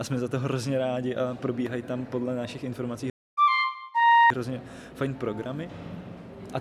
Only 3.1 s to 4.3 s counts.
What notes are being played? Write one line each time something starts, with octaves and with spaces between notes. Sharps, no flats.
D6
C6
A#5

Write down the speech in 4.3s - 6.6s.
hrozně fajn programy. A